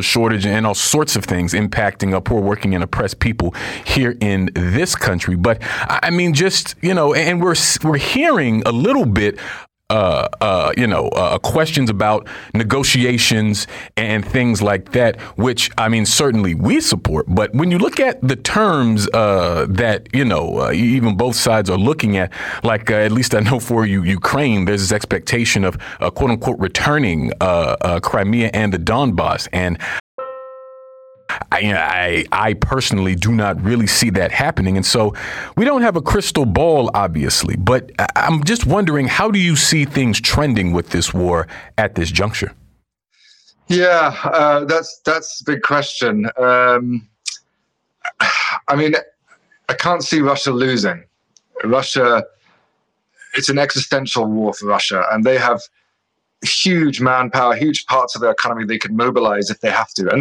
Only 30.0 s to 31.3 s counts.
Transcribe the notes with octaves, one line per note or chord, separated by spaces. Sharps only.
C5 E6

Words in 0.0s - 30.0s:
shortage and all sorts of things impacting poor working and oppressed people here in this country. But I mean, just you know, and we're we're hearing a little little bit uh, uh, you know, uh, questions about negotiations and things like that, which I mean, certainly we support. But when you look at the terms uh, that you know, uh, even both sides are looking at, like uh, at least I know for you, Ukraine, there's this expectation of quote unquote returning Crimea and the Donbass, and